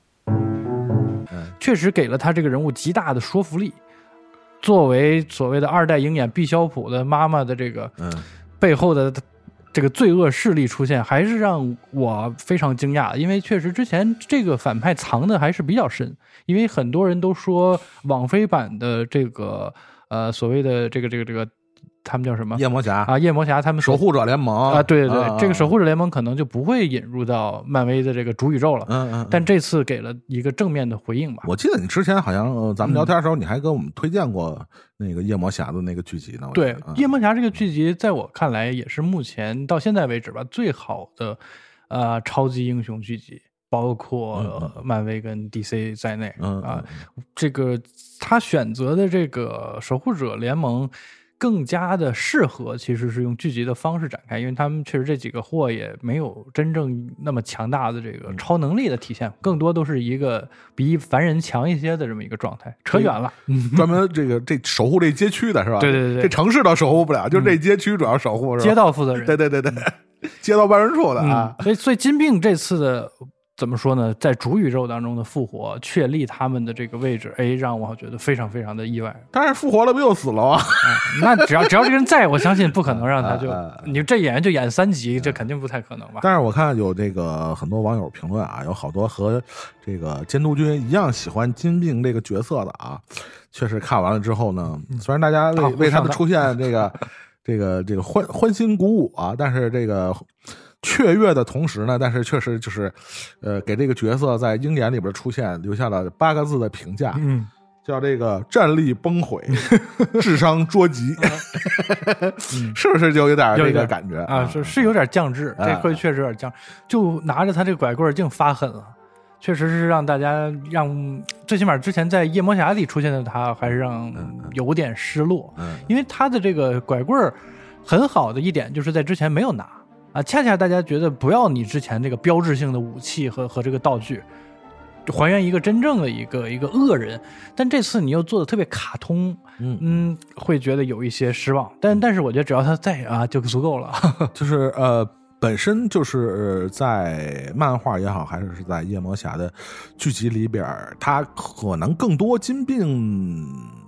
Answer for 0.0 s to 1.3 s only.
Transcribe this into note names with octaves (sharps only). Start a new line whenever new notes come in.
A2 C#3
B2
A2 C#3